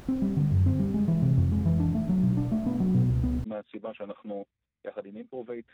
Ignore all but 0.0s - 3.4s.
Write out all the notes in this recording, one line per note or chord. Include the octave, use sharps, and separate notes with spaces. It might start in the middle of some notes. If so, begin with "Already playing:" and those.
C4
G3
D3
F#2
C4
G3
G#3
E3
C3
F2
G#3
E3
D4
A3
F#3
B2
D4
A3
B3
F#3
B2
C#2
B3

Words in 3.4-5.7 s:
מהסיבה שאנחנו, יחד עם אימפרובייט,